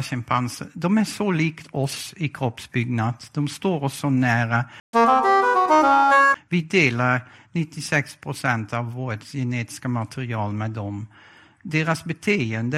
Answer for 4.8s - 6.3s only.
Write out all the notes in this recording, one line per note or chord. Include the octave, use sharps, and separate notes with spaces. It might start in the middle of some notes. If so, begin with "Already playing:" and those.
A#3
C4
G4
B4
F#4
D#4
C#4
C#5